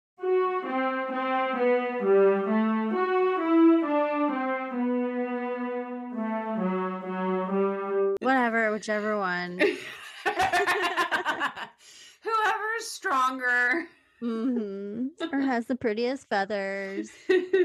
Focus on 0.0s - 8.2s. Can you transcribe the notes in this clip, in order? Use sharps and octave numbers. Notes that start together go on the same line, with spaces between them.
F#4
C4
C4
B3
G3
A3
F#4
E4
D4
C4
B3
A3
F#3
F#3
G3